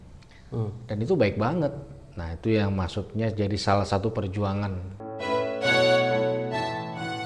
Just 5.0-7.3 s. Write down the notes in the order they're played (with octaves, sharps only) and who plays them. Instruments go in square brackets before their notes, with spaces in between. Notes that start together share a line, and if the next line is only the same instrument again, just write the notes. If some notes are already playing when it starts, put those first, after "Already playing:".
Already playing: [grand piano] A2 A3 C#4
[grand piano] A2 A3 C#4 [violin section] B4 E5
[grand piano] B2 F#3 A3 E4 A4 [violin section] C#5 F#5
[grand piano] B2 F#3 A3 E4 A4
[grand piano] A1 A2 E3 [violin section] E5 A5
[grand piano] A1 A2 E3 [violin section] F#5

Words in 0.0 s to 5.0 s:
Hmm. Dan itu baik banget. Nah itu yang maksudnya jadi salah satu perjuangan